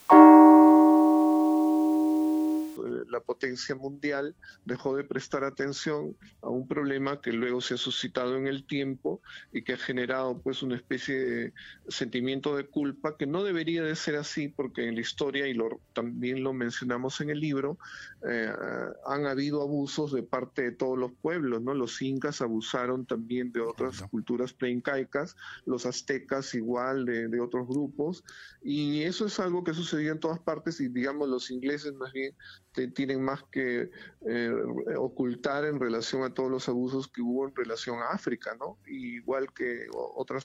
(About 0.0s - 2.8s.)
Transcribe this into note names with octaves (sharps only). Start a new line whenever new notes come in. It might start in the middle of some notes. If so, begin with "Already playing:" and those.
D#4 G4 D5 F#5 A#5 C#6